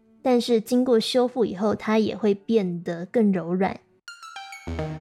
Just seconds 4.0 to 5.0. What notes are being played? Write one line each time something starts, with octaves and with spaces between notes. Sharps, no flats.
F6
E6
G5
C#7
E2
D#3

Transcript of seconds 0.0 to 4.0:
但是经过修复以后，它也会变得更柔软、